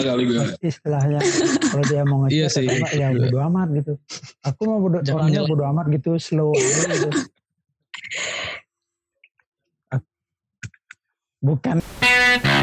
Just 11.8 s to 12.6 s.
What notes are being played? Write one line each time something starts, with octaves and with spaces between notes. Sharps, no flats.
B3
C#2